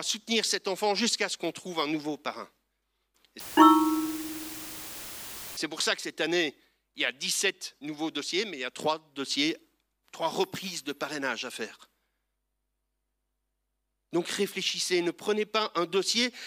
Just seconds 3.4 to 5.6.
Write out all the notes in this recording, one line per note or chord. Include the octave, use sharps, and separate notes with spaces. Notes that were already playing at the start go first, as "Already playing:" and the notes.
D#4 E4 C#6 E6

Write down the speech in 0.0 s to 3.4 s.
soutenir cet enfant jusqu'à ce qu'on trouve un nouveau parrain. Et